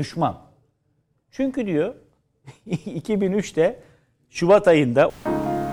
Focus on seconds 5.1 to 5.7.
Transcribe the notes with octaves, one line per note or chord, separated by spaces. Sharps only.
C#2 C#3 F3 A3 D#4
F4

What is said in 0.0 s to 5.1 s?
düşman. Çünkü diyor 2003'te Şubat ayında,